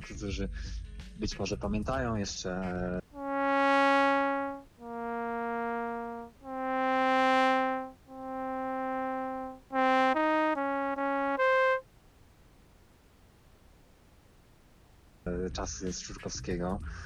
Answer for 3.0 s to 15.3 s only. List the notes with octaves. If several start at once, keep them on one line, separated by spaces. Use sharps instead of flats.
C#4
A#3
C4
C4
C4
D#4
C#4
C#4
C5